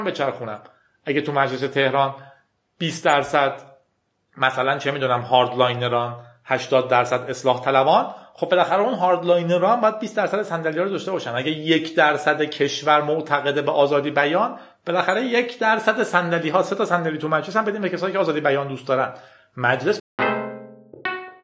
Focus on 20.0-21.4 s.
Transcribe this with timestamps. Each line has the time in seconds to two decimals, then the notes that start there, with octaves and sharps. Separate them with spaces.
20.19 C3 G#3 A3 B4 C5
21.05 F#4